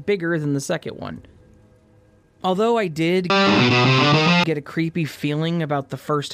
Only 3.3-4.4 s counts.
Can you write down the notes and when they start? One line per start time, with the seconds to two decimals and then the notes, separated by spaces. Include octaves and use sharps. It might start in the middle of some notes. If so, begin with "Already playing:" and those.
Already playing: G3
3.47 G#2
3.57 B2
3.71 B2
3.85 C3
3.99 D3
4.13 D#3
4.27 F3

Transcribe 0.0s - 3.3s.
bigger than the second one. Although I did